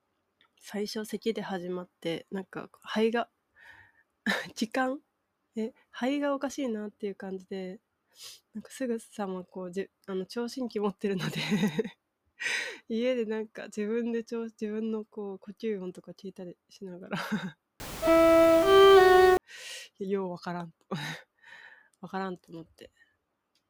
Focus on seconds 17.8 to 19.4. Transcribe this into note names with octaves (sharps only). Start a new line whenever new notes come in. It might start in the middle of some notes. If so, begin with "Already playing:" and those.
E4
G4
F#4